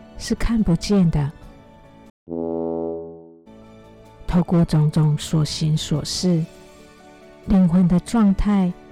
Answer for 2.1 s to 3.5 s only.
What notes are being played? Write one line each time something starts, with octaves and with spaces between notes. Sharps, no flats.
E2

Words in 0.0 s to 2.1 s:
是看不见的。